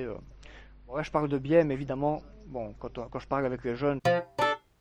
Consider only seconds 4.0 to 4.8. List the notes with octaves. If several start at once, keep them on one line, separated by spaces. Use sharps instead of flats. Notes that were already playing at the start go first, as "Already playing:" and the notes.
F3
D4 A4